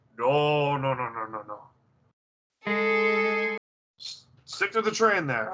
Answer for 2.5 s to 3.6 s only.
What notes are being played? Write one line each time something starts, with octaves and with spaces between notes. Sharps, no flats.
G#3 G#4 A4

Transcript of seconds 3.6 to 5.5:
Stick to the train there.